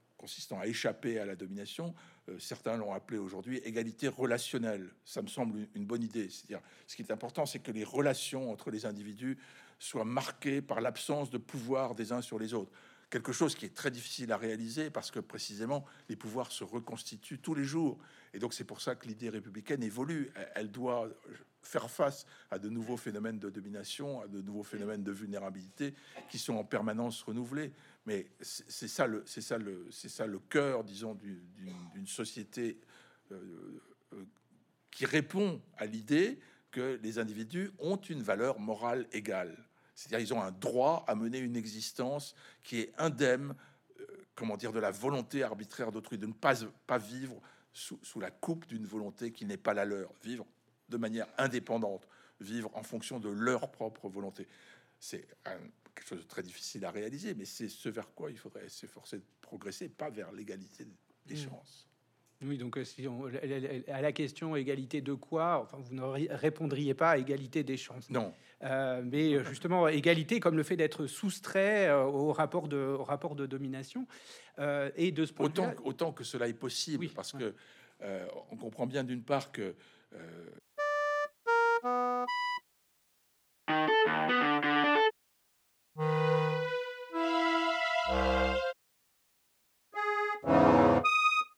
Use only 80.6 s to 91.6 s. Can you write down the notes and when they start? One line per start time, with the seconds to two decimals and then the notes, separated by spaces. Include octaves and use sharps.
80.79 D5
81.47 A#4
81.84 B3
82.28 B5
83.69 D#3
83.88 A4
84.06 D#2
84.29 B3
84.42 D3
84.64 D3
84.84 D4
84.95 A4
85.98 D#3 B4
87.12 E4 E5 F5 B5
88.06 C2 C5 F5
89.94 G#4
90.45 E2 G#2 C#3 E3
91.04 D#6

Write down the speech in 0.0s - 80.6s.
consistant à échapper à la domination, euh, certains l'ont appelé aujourd'hui égalité relationnelle. Ça me semble une bonne idée. C'est-à-dire, ce qui est important, c'est que les relations entre les individus soient marquées par l'absence de pouvoir des uns sur les autres. Quelque chose qui est très difficile à réaliser parce que précisément les pouvoirs se reconstituent tous les jours. Et donc c'est pour ça que l'idée républicaine évolue. Elle doit faire face à de nouveaux phénomènes de domination, à de nouveaux phénomènes de vulnérabilité qui sont en permanence renouvelés. Mais c'est ça le, c'est ça le, c'est ça le cœur, disons, d'une société euh, euh, qui répond à l'idée que les individus ont une valeur morale égale. C'est-à-dire ils ont un droit à mener une existence qui est indemne, euh, comment dire, de la volonté arbitraire d'autrui, de ne pas, vivre sous, sous la coupe d'une volonté qui n'est pas la leur, vivre de manière indépendante, vivre en fonction de leur propre volonté. C'est quelque chose de très difficile à réaliser, mais c'est ce vers quoi il faudrait s'efforcer de progresser, pas vers l'égalité des mmh. chances. Oui, donc euh, si on, à la question égalité de quoi, enfin, vous ne répondriez pas à égalité des chances. Non. Euh, mais justement, égalité comme le fait d'être soustrait euh, au, rapport de, au rapport de domination. et de ce point autant, autant que cela est possible, parce que on comprend bien d'une part que